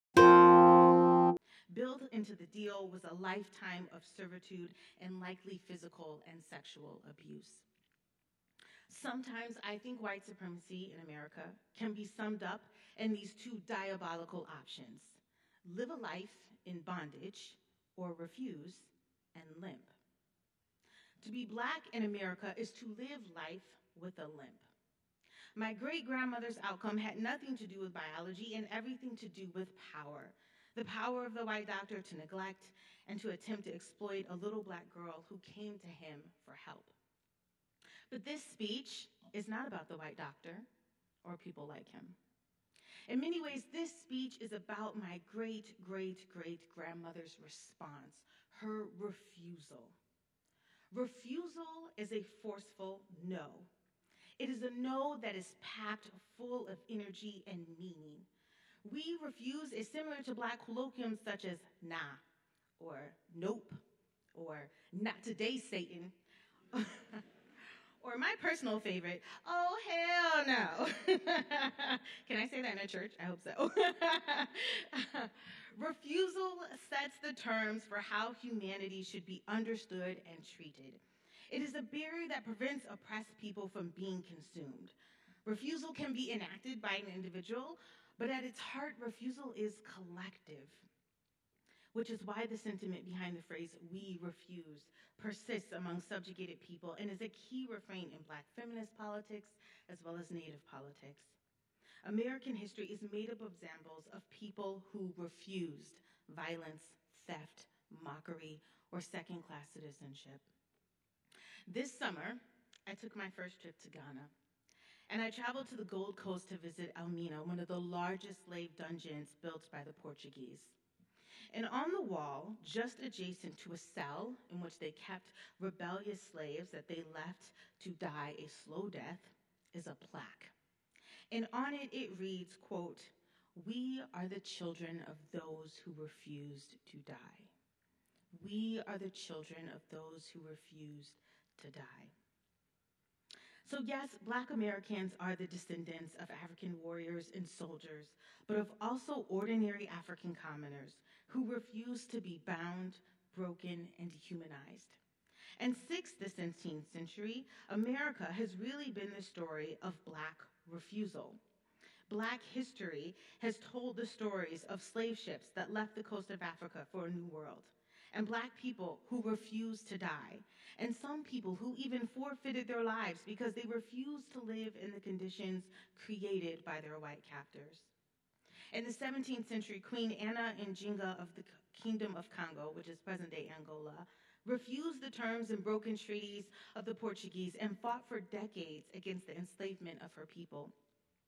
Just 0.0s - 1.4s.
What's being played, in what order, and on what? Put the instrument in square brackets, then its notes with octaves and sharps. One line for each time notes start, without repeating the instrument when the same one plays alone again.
[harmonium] F3 C4 [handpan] F4 A#4 [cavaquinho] C5